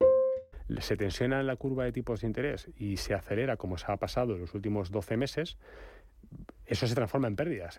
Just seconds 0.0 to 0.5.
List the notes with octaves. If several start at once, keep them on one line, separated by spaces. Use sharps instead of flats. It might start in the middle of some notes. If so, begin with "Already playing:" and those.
C5